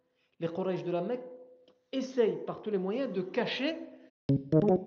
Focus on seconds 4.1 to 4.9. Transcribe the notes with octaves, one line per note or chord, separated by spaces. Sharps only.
C#3
D#3
G#3
F#3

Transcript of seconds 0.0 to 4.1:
les Quraysh de la Mecque essayent par tous les moyens de cacher